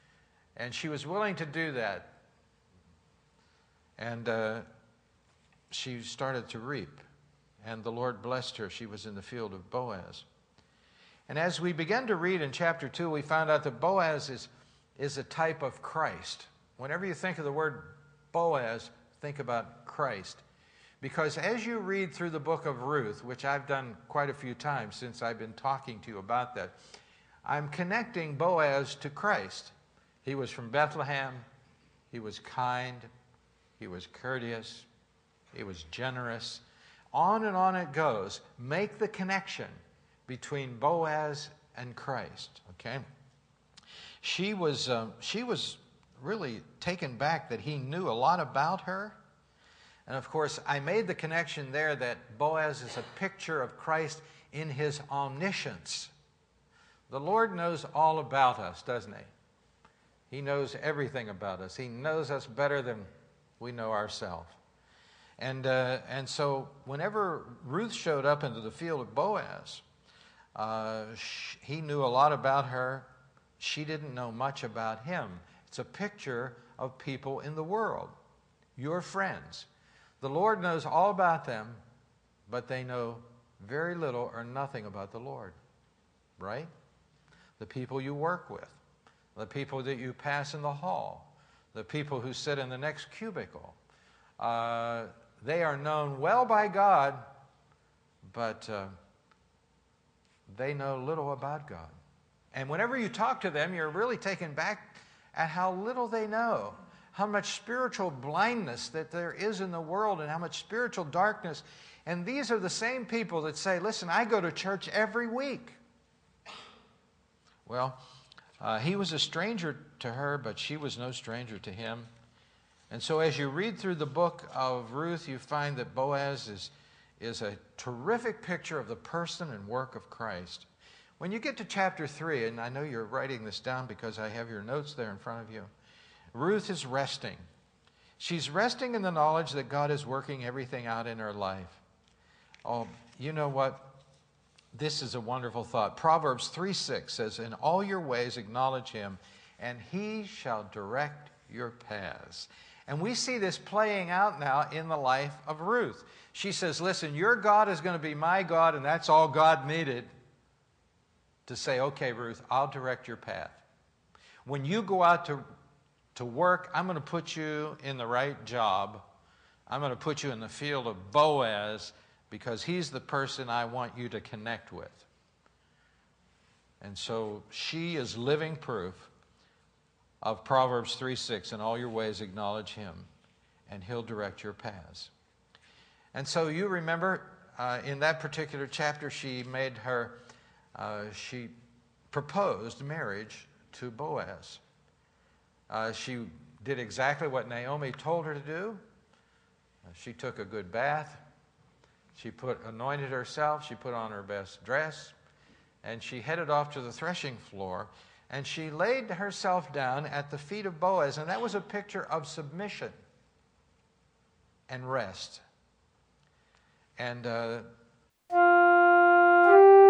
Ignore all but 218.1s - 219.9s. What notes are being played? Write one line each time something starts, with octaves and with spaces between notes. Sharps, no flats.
F4
G4